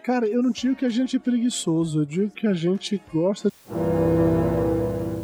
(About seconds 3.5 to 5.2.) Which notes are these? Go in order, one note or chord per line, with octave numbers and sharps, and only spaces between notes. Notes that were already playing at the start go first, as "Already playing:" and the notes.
C2 G2 A#2 E3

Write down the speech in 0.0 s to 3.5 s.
Cara, eu não digo que a gente é preguiçoso, eu digo que a gente gosta